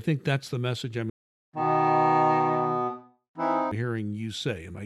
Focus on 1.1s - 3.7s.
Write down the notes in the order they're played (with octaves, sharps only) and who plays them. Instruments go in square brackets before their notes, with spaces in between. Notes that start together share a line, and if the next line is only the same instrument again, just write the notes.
[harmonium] B2 B3 [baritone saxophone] D#3
[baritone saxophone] E3 [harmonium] C4 D#4 E4